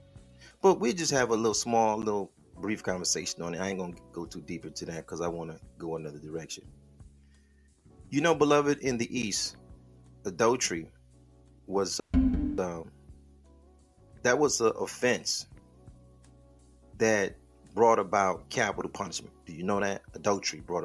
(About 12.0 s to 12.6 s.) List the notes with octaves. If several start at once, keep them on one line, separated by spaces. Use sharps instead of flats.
C4
D4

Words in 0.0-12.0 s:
But we just have a little small, little brief conversation on it. I ain't gonna go too deep into that because I want to go another direction. You know, beloved, in the East, adultery was